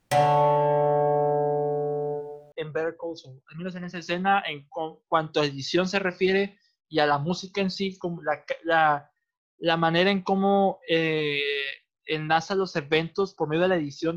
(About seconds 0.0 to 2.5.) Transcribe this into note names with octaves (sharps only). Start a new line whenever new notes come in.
D3 C#4